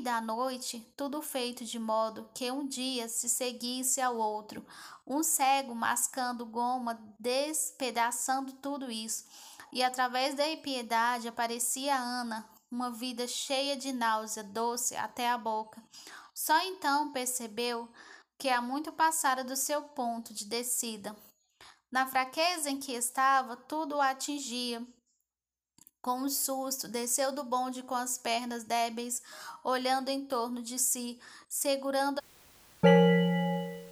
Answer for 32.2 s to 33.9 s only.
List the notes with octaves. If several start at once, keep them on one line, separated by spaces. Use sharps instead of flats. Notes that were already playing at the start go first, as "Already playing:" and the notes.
F3 A#4 C#5 G#5 B6 F#7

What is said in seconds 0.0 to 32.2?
da noite, tudo feito de modo que um dia se seguisse ao outro, um cego mascando goma, despedaçando tudo isso, e através da impiedade aparecia Ana, uma vida cheia de náusea, doce até a boca. Só então percebeu que há muito passara do seu ponto de descida. Na fraqueza em que estava, tudo o atingia com um susto, desceu do bonde com as pernas débeis, olhando em torno de si, segurando